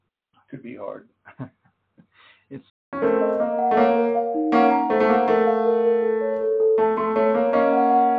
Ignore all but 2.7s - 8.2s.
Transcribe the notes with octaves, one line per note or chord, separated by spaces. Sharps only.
C#4
A3 C4 A#4
D#5
A#3 D#5
F#5
A3
A#3 C#5
A#4
F5
D#4
A#3 C#4 F#5
A#5
A3 C5
A3
A#3 F#5
A3 A#4
F5
A#4
A#4
A4
C#5
A4
A4
A3 A5
A3 C6
A3 C#5
A#3 C#5
A#3 C#4 D#5
F#5
F#5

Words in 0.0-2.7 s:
Could be hard. it's